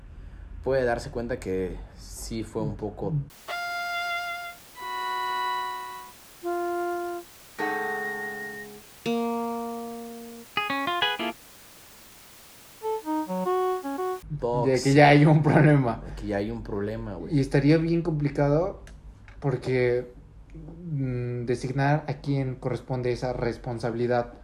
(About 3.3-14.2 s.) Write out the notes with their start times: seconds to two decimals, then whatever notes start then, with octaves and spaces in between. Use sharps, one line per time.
3.48 F5
4.78 F#4 B5
6.43 F4
7.58 C#2 A2 D#4 G#4 A4 F#5 A#6
9.06 A#3
10.57 G#4
10.70 C#4
10.87 F4
11.02 G#4 B4 F#5 G#5
11.19 A#3 E4 F4 G#4 A4
12.84 A4
13.04 D#4
13.29 F#3
13.45 F#4
13.84 C#4
13.98 F#4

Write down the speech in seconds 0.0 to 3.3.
puede darse cuenta que sí fue un poco